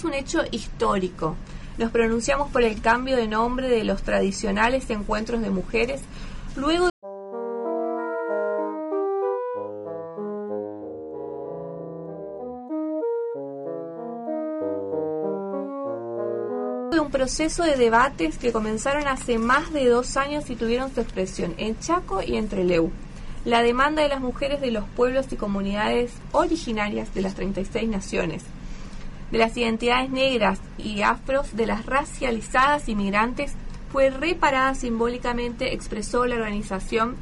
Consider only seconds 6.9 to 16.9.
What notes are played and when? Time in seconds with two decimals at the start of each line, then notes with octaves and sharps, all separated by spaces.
7.02 G3
7.32 A#3
7.65 E4
7.96 A#4
8.28 G#3
8.59 D#4
8.90 G4
9.22 B4
9.54 G#2
9.85 E3
10.17 G#3
10.48 G#2
10.80 D#2
11.12 C#3
11.43 E3
11.74 D#2
12.06 G3
12.38 B3
12.69 D#4
13.01 A#4
13.33 C#3
13.65 E3
13.96 A#3
14.27 D#4
14.60 G2
14.91 D#3
15.21 G3
15.53 C#4
15.85 A#2
16.17 G#3
16.48 B3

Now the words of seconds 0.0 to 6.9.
un hecho histórico. Nos pronunciamos por el cambio de nombre de los tradicionales encuentros de mujeres luego